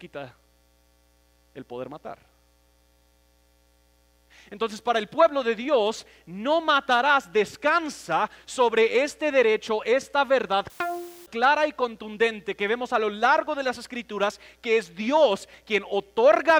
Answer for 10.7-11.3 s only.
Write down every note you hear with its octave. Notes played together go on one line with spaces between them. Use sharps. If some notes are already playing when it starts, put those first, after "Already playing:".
F4